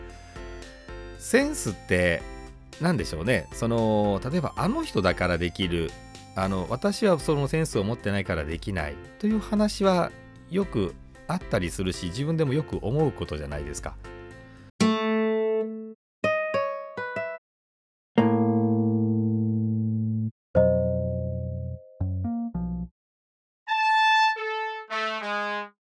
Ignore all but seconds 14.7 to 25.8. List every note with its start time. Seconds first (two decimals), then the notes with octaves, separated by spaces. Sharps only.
14.80 A3
16.24 D#5
16.54 C#5
16.97 B4
17.16 E5
18.18 A2 A#3
20.55 F2 B2 F#3 C5 D#5
22.01 F#2
22.24 A#3
22.54 B1 F3
23.68 A5
24.37 A4
24.90 A3
25.21 G#3